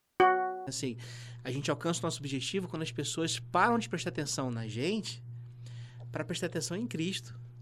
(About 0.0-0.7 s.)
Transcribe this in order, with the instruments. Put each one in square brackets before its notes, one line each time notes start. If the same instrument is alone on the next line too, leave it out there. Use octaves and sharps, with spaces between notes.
[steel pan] F#4